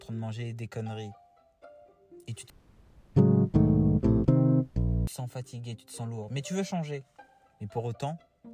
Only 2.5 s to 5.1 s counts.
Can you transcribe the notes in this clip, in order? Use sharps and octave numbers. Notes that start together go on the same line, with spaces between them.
A2 C#3 F#3 G#3
B1 G#2 D#3 A3
A#1 A2 C3
C3 D#3 C4
A#1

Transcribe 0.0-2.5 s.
train de manger des conneries. Et tu te